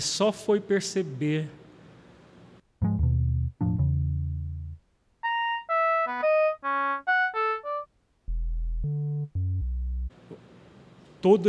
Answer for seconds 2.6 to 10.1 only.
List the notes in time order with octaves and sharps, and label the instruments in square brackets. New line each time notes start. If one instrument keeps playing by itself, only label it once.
[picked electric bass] G#2 F3 G#3
D#2 B2
E1 A2 F3 D4
E2 C#3
[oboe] A#5
E5
B3
D#5
C#4
F#5
A4
D5
[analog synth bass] E1
D3
F#2
B1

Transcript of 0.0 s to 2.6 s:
só foi perceber